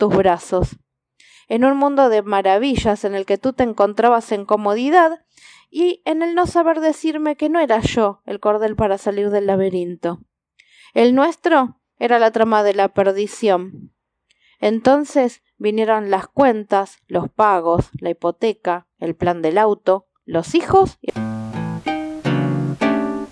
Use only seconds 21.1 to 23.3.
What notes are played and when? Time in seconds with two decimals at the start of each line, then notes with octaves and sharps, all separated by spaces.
21.16 A2
21.53 A2 E3
21.86 D#4 G5
22.25 C#3 E3 F#3 A#3 C#4 D4
22.81 A3 C#4 D4 G4 D5 E5